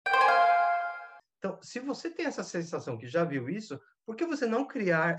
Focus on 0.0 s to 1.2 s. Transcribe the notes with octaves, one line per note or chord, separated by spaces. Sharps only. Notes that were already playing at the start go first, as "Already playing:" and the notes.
G5
C5
G#5
F5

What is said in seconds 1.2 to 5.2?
Então, se você tem essa sensação que já viu isso, por que você não criar